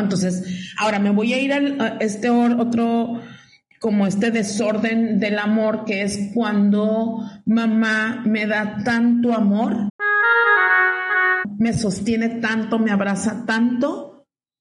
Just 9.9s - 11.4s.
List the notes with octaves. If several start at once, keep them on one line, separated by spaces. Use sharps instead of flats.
G#4
A#4
A#4
G#4
F#4
F#4
G#4
F#4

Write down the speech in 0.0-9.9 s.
Entonces, ahora me voy a ir a este otro como este desorden del amor, que es cuando mamá me da tanto amor,